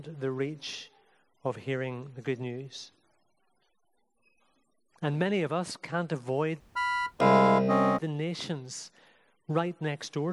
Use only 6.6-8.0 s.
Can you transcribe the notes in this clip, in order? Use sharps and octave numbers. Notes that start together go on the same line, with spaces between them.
B5 F6
C2 G#3 E4 F5
C4 C#4 D#5